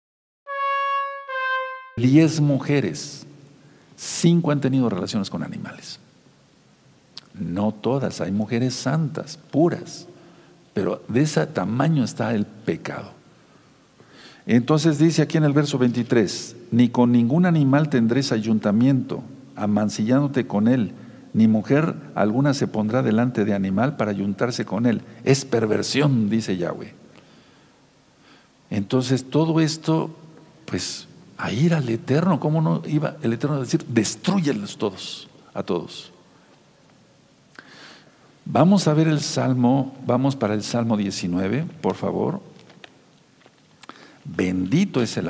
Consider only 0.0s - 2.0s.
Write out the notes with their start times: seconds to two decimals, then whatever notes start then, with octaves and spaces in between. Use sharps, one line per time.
0.49 C#5
1.29 C5